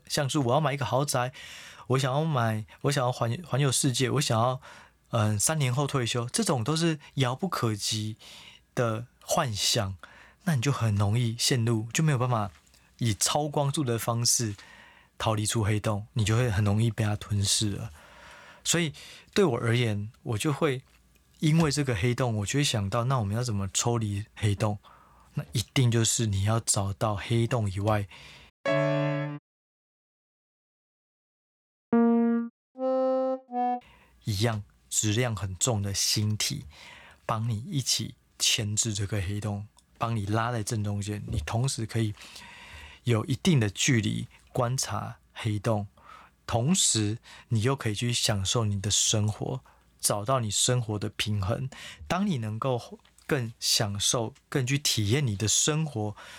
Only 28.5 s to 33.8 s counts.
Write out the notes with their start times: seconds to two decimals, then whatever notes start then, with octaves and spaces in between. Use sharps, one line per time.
28.66 D3 C#5 E5
31.93 A#3
32.78 C4
33.51 B3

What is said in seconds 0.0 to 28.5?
像是我要买一个豪宅，我想要买，我想要环环游世界，我想要嗯三年后退休，这种都是遥不可及的幻想，那你就很容易陷入，就没有办法以超光速的方式。逃离出黑洞，你就会很容易被它吞噬了。所以对我而言，我就会因为这个黑洞，我就会想到，那我们要怎么抽离黑洞？那一定就是你要找到黑洞以外